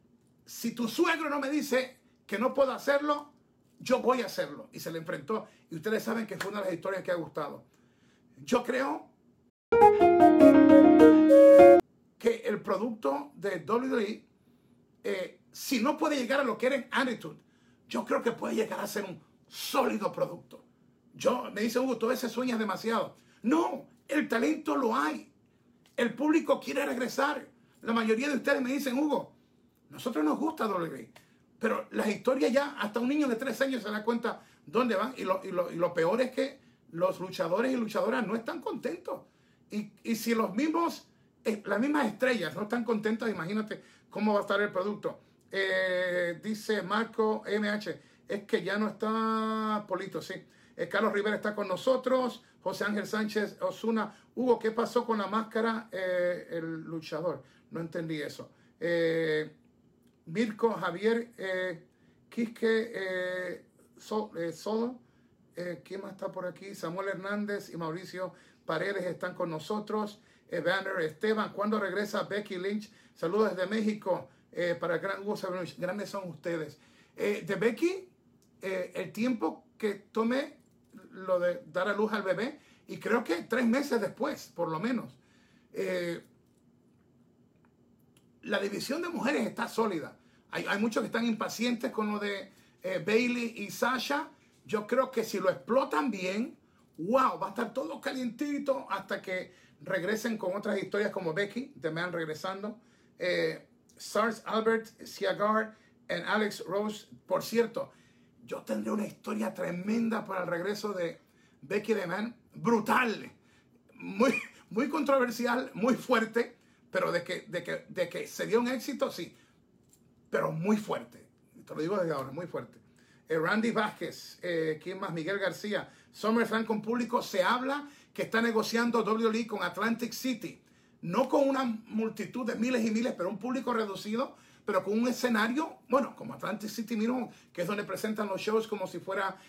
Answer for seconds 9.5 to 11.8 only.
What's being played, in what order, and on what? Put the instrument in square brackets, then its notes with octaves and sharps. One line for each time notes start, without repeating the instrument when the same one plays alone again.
[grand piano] A#4
[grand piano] G#4 [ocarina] G#5
[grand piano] F4 [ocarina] F5
[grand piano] D#4 [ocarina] F5
[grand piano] C#4 [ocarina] D#5
[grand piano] D#4
[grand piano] D#4 [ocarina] C#5
[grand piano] F4
[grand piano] D#4 [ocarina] A#4
[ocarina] C#5
[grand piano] F4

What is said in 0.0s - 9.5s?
si tu suegro no me dice que no puedo hacerlo, yo voy a hacerlo. Y se le enfrentó. Y ustedes saben que fue una de las historias que ha gustado. Yo creo